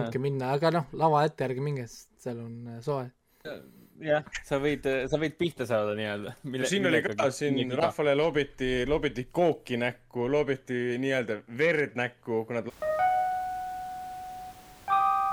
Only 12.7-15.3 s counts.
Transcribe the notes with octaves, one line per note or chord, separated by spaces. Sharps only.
D#5
F#5
G5 D6 D#6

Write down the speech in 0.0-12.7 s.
andke minna, aga noh, lava ette ärge minge, sest seal on äh, soe. jah, sa võid, sa võid pihta saada nii-öelda. siin oli ka, siin rahvale loobiti, loobiti kooki näkku, loobiti nii-öelda verd näkku, kui nad